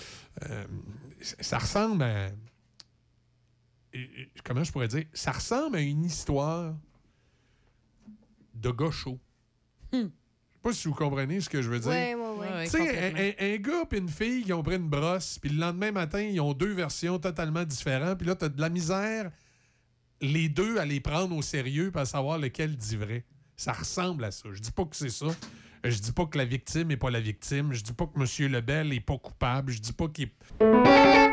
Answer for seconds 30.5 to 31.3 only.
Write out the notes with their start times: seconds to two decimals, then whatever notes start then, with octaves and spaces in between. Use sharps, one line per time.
30.60 A3
30.73 B3
30.86 C#4 G4
30.96 A4
31.05 G4
31.13 C#4 A4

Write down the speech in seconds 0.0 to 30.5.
euh, ça ressemble à. Comment je pourrais dire? Ça ressemble à une histoire de gars chaud. Je sais pas si vous comprenez ce que je veux dire. Ouais, ouais, ouais. Tu sais, un, un- gars et une fille qui ont pris une brosse, puis le lendemain matin, ils ont deux versions totalement différentes, puis là, t'as de la misère, les deux, à les prendre au sérieux, à savoir lequel dit vrai. Ça ressemble à ça. Je dis pas que c'est ça. Je dis pas que la victime est pas la victime. Je dis pas que M. Lebel est pas coupable. Je dis pas qu'il